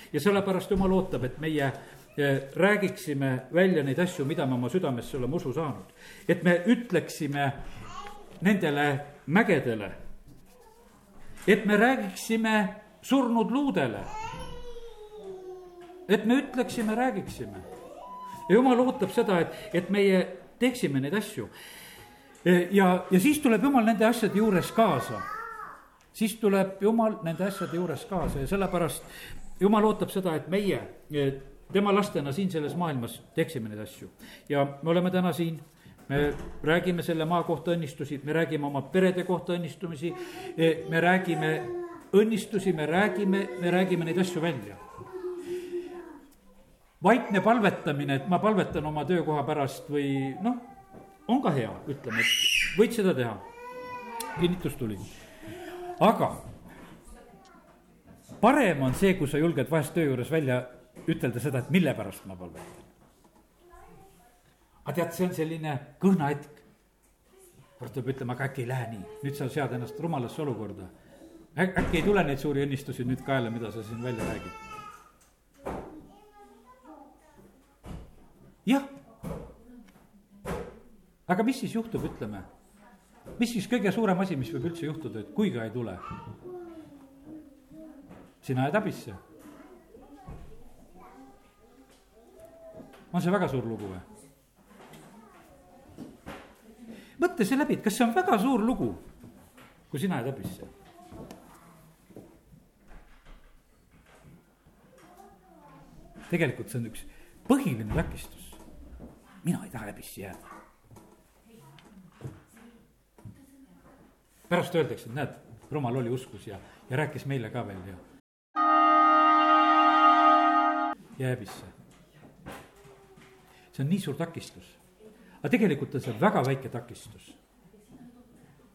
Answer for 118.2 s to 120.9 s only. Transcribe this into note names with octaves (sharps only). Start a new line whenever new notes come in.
C#4 D#4 D#5 F5 G5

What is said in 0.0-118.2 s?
ja sellepärast jumal ootab, et meie eh, räägiksime välja neid asju, mida me oma südamesse oleme usu saanud. et me ütleksime nendele mägedele, et me räägiksime surnud luudele. et me ütleksime, räägiksime. ja jumal ootab seda, et, et meie teeksime neid asju ja, ja siis tuleb jumal nende asjade juures kaasa. siis tuleb jumal nende asjade juures kaasa ja sellepärast jumal ootab seda, et meie tema lastena siin selles maailmas teeksime neid asju. ja me oleme täna siin, me räägime selle maa kohta õnnistusi, me räägime oma perede kohta õnnistumisi. me räägime õnnistusi, me räägime, me räägime neid asju välja vaikne palvetamine, et ma palvetan oma töökoha pärast või noh, on ka hea, ütleme, et võid seda teha. kinnitus tuli. aga parem on see, kui sa julged vahest töö juures välja ütelda seda, et mille pärast ma palvetan. Aga tead, see on selline kõhna hetk. kord peab ütlema, aga äkki ei lähe nii, nüüd sa sead ennast rumalasse olukorda. äkki ei tule neid suuri õnnistusi nüüd kaela, mida sa siin välja räägid. jah aga mis siis juhtub, ütleme, mis siis kõige suurem asi, mis võib üldse juhtuda, et kui ka ei tule? sina jääd häbisse. on see väga suur lugu või? Mõtle see läbi, et kas see on väga suur lugu, kui sina jääd häbisse tegelikult see on üks põhiline takistus. mina ei taha häbisse jääda. pärast öeldakse, et näed, rumal oli uskus ja, ja rääkis meile ka veel ja,